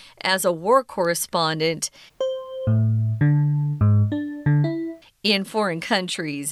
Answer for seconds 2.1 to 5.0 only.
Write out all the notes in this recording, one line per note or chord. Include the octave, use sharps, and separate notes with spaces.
C5
A2
D3
G#2
D4
D3
E4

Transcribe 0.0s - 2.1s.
as a war correspondent